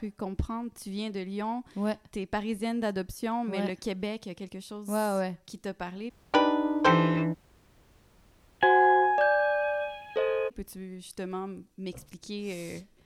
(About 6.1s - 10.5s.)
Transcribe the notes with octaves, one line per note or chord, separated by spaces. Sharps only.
D4 D#4 G4 B4
E3 G4 A4 C5
F#4 C5 F#5 G#5
D5 G6
A4 C5 D#5